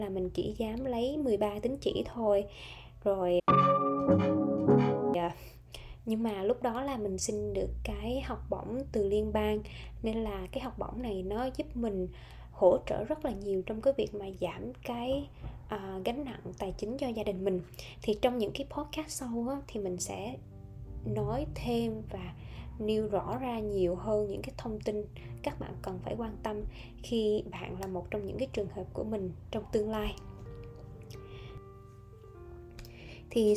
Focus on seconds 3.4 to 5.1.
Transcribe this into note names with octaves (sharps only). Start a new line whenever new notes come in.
C#3 F#3 C#4 D6
G#2 F#3 C#4
C#3 G#3 B3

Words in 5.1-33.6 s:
à, nhưng mà lúc đó là mình xin được cái học bổng từ liên bang, nên là cái học bổng này nó giúp mình hỗ trợ rất là nhiều trong cái việc mà giảm cái uh, gánh nặng tài chính cho gia đình mình. Thì trong những cái podcast sau á, thì mình sẽ nói thêm và nêu rõ ra nhiều hơn những cái thông tin các bạn cần phải quan tâm khi bạn là một trong những cái trường hợp của mình trong tương lai. Thì